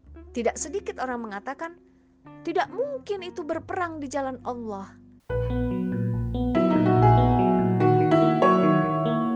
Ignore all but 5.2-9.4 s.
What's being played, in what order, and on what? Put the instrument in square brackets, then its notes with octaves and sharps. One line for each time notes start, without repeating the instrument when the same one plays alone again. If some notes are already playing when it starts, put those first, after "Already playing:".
[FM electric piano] A#1 [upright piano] B4
[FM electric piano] B3
F#3
A#2
A#1
B3
[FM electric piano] F#3 [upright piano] E4
[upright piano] D#4
[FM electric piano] A#2
[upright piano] F#4
[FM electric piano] A#1
[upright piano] G#4
[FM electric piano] B3
F#3
A#2
[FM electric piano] D#3 [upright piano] F#4
[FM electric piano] D#3
[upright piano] E4
[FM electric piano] A#3
[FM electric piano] F#3 [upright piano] C#5
[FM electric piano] D#3
D#3
A#3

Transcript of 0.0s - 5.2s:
tidak sedikit orang mengatakan tidak mungkin itu berperang di jalan Allah.